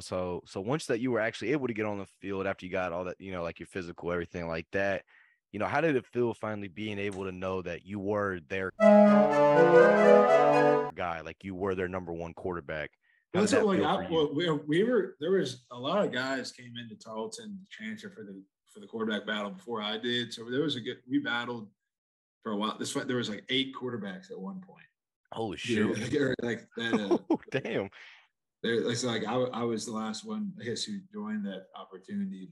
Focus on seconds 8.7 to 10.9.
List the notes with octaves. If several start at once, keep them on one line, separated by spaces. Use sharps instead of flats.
G#3 E5
D3 G#4
D3 A4
F3 B4
B4
G#3 C5
E5
B3 D5
D3 E5
B3 G#5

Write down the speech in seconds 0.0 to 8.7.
So, so once that you were actually able to get on the field after you got all that, you know, like your physical, everything like that, you know, how did it feel finally being able to know that you were their